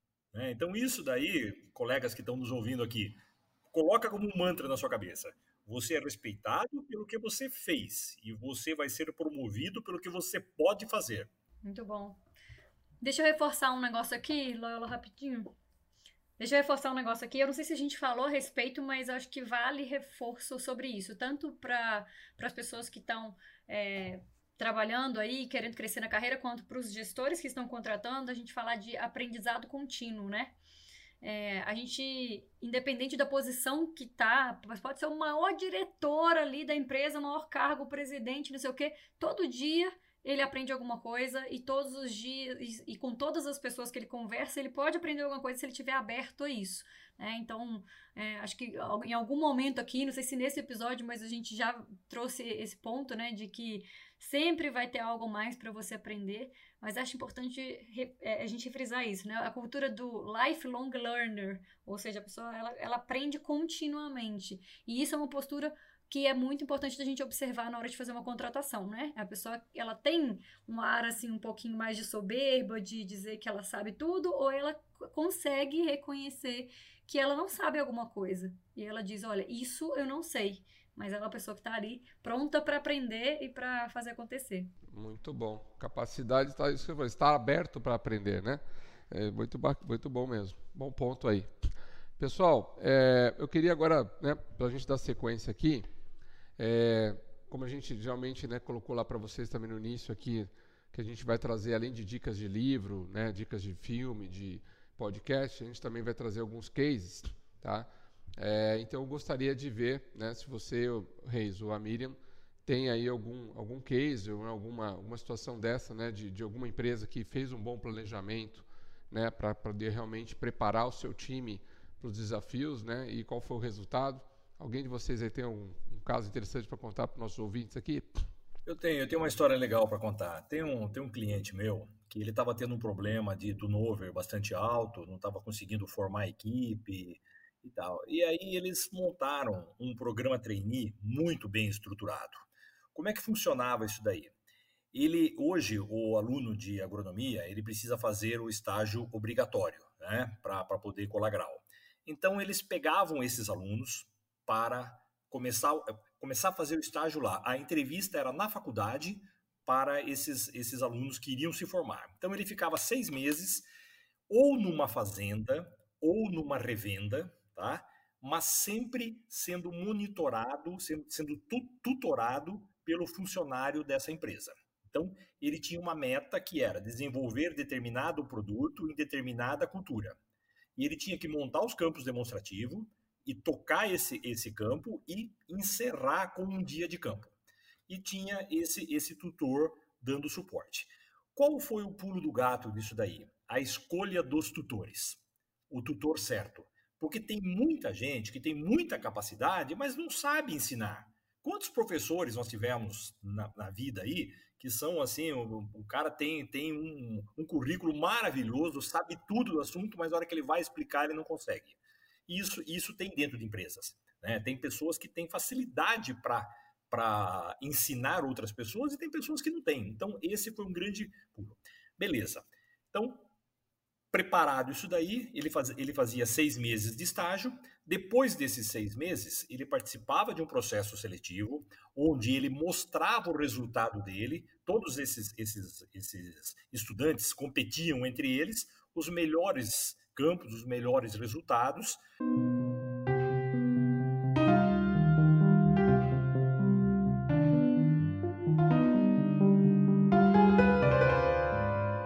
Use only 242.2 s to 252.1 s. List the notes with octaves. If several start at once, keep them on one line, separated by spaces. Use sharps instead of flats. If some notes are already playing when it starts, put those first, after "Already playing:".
Already playing: B3 D#4 C5
B2
B2
B2
C3 G4
C3
B3
C3
C3
C3
D#4
G3 F4
D2
D#3
D#3
G3
D2
G4
C3 F4
C3
C3
G3
D2
C3
D#3 D4
B3
D#3
G2
F4
D#3
F4
B3 D#4
G3
D3
G3
D3
G3
G3 F4
G3 G#4
G#4
D2 B4
C3 D5
C5
B4
D2 C5
D2
G#2
G#2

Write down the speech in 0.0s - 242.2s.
Né? Então, isso daí, colegas que estão nos ouvindo aqui, coloca como um mantra na sua cabeça. Você é respeitado pelo que você fez e você vai ser promovido pelo que você pode fazer. Muito bom. Deixa eu reforçar um negócio aqui, Loyola, rapidinho. Deixa eu reforçar um negócio aqui. Eu não sei se a gente falou a respeito, mas acho que vale reforço sobre isso, tanto para as pessoas que estão é, trabalhando aí, querendo crescer na carreira, quanto para os gestores que estão contratando, a gente falar de aprendizado contínuo, né? É, a gente, independente da posição que tá, pode ser o maior diretor ali da empresa, o maior cargo, presidente, não sei o quê, todo dia ele aprende alguma coisa e todos os dias, e, e, com todas as pessoas que ele conversa, ele pode aprender alguma coisa se ele estiver aberto a isso. Né? Então, é, acho que em algum momento aqui, não sei se nesse episódio, mas a gente já trouxe esse ponto, né, de que sempre vai ter algo mais para você aprender, mas acho importante é, a gente frisar isso, né? A cultura do lifelong learner, ou seja, a pessoa ela, ela aprende continuamente. E isso é uma postura que é muito importante da gente observar na hora de fazer uma contratação, né? A pessoa, ela tem um ar, assim, um pouquinho mais de soberba, de dizer que ela sabe tudo, ou ela consegue reconhecer que ela não sabe alguma coisa. E ela diz, olha, isso eu não sei. Mas ela é uma pessoa que está ali pronta para aprender e para fazer acontecer. Muito bom. Capacidade está, está aberto para aprender, né? É muito, muito bom mesmo. Bom ponto aí. Pessoal, é, eu queria agora, né, para a gente dar sequência aqui, é, como a gente geralmente né, colocou lá para vocês também no início aqui, que a gente vai trazer, além de dicas de livro, né, dicas de filme, de podcast, a gente também vai trazer alguns cases, tá? É, então eu gostaria de ver, né, se você, o Reis ou a Miriam, tem aí algum, algum case ou alguma, alguma situação dessa, né, de, de alguma empresa que fez um bom planejamento, né, para poder realmente preparar o seu time para os desafios, né, e qual foi o resultado. Alguém de vocês aí tem um, um caso interessante para contar para os nossos ouvintes aqui? Eu tenho, eu tenho uma história legal para contar. Tem um, tem um cliente meu que ele estava tendo um problema de turnover bastante alto, não estava conseguindo formar equipe e tal. E aí eles montaram um programa trainee muito bem estruturado. Como é que funcionava isso daí? Ele hoje o aluno de agronomia ele precisa fazer o estágio obrigatório, né, para poder colar grau. Então eles pegavam esses alunos, para começar, começar a fazer o estágio lá. A entrevista era na faculdade para esses, esses alunos que iriam se formar. Então ele ficava seis meses ou numa fazenda ou numa revenda, tá? mas sempre sendo monitorado, sendo, sendo tutorado pelo funcionário dessa empresa. Então, ele tinha uma meta que era desenvolver determinado produto em determinada cultura. E ele tinha que montar os campos demonstrativos, e tocar esse, esse campo e encerrar com um dia de campo. E tinha esse, esse tutor dando suporte. Qual foi o pulo do gato disso daí? A escolha dos tutores. O tutor certo. Porque tem muita gente que tem muita capacidade, mas não sabe ensinar. Quantos professores nós tivemos na, na vida aí que são assim, o, o cara tem, tem um, um, currículo maravilhoso, sabe tudo do assunto, mas na hora que ele vai explicar ele não consegue. Isso, isso tem dentro de empresas. Né? Tem pessoas que têm facilidade para ensinar outras pessoas e tem pessoas que não têm. Então, esse foi um grande pulo. Beleza. Então, preparado isso daí, ele, faz, ele fazia seis meses de estágio. Depois desses seis meses, ele participava de um processo seletivo, onde ele mostrava o resultado dele. Todos esses, esses, esses estudantes competiam entre eles, os melhores campos, os melhores resultados,